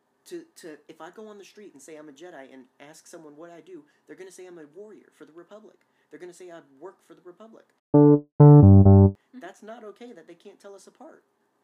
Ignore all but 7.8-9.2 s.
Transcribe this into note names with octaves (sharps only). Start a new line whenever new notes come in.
D3
D3
G2
G2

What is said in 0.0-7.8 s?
To, to if I go on the street and say I'm a Jedi and ask someone what I do, they're going to say I'm a warrior for the Republic. They're going to say I work for the Republic.